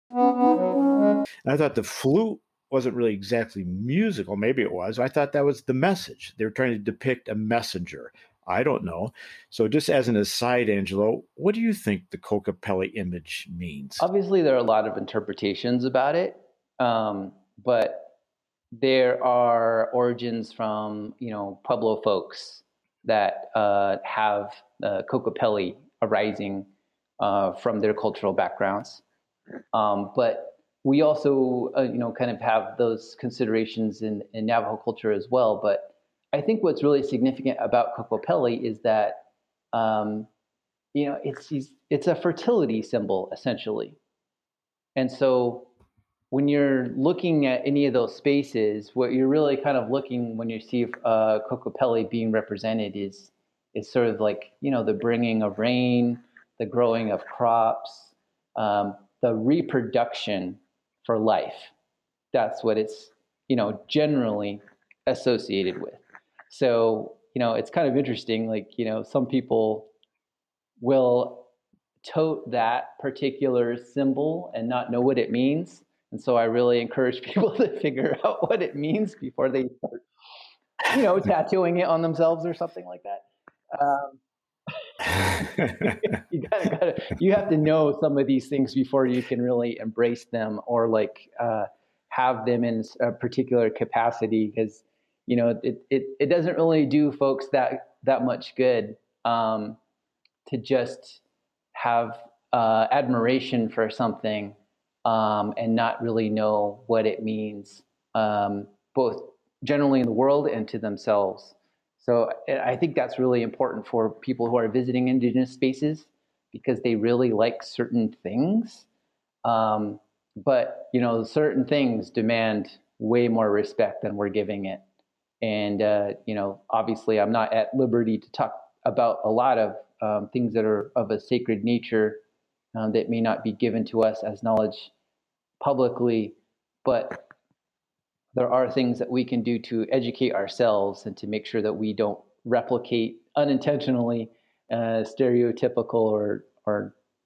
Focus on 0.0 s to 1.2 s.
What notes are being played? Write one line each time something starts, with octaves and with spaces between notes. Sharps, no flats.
B3
C#4
B3
C#4
D#4
F#3
C#4
G#3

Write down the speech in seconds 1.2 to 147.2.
And I thought the flute wasn't really exactly musical. Maybe it was. I thought that was the message. They were trying to depict a messenger. I don't know. So, just as an aside, Angelo, what do you think the Kokopelli image means? Obviously, there are a lot of interpretations about it, um, but there are origins from you know Pueblo folks that uh, have uh, Kokopelli arising uh, from their cultural backgrounds, um, but we also uh, you know kind of have those considerations in, in Navajo culture as well. But I think what's really significant about Kokopelli is that um, you know it's it's a fertility symbol essentially, and so when you're looking at any of those spaces, what you're really kind of looking when you see uh, Kokopelli being represented is is sort of like you know the bringing of rain, the growing of crops, um, the reproduction for life. That's what it's you know generally associated with. So you know it's kind of interesting. Like you know some people will tote that particular symbol and not know what it means and so I really encourage people to figure out what it means before they start, you know, tattooing it on themselves or something like that. Um, you gotta, gotta, you have to know some of these things before you can really embrace them or like uh, have them in a particular capacity because you know it, it, it doesn't really do folks that that much good um, to just have uh, admiration for something um, and not really know what it means, um, both generally in the world and to themselves. So I think that's really important for people who are visiting indigenous spaces because they really like certain things. Um, but you know, certain things demand way more respect than we're giving it. And uh, you know, obviously, I'm not at liberty to talk about a lot of um, things that are of a sacred nature um, that may not be given to us as knowledge publicly, but there are things that we can do to educate ourselves and to make sure that we don't replicate unintentionally uh, stereotypical or or